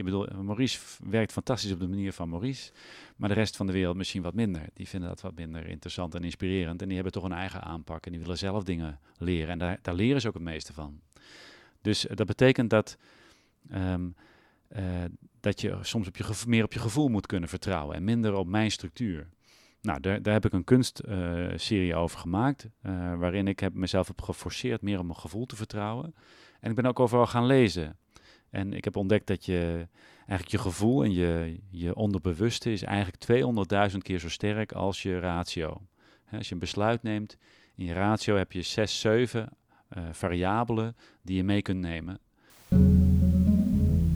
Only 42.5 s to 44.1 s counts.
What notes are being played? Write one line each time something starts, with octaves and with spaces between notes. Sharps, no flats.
E1 E2 C#3 F#3
F#3
F#3
G#3
B3
F#1 E2 C#3 G#3
E3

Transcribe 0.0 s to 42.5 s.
Ik bedoel, Maurice werkt fantastisch op de manier van Maurice, maar de rest van de wereld misschien wat minder. Die vinden dat wat minder interessant en inspirerend en die hebben toch een eigen aanpak en die willen zelf dingen leren. En daar, daar leren ze ook het meeste van. Dus uh, dat betekent dat Um, uh, dat je soms op je meer op je gevoel moet kunnen vertrouwen en minder op mijn structuur. Nou, daar, daar heb ik een kunstserie over gemaakt, uh, waarin ik heb mezelf heb geforceerd meer op mijn gevoel te vertrouwen. En ik ben ook overal gaan lezen. En ik heb ontdekt dat je eigenlijk je gevoel en je, je onderbewuste is eigenlijk 200.000 keer zo sterk als je ratio. Als je een besluit neemt, in je ratio heb je 6, 7 variabelen die je mee kunt nemen.